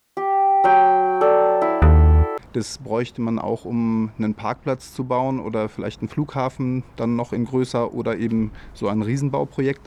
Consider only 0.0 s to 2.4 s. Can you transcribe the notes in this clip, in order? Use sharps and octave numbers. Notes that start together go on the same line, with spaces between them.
G4
F#3 G5
A4 D5
E4
D#2 A4